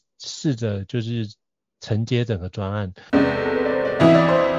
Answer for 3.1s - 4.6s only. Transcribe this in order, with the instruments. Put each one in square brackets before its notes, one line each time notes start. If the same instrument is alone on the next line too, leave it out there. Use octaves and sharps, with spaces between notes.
[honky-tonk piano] E2 C3 G#3 [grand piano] D5
[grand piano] B4
A4
A4
B4
D5
C5
D5
[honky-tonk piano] F2 E3 B3 E4 [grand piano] E5
[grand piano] D5
C5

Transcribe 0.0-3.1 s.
试着就是承接整个专案？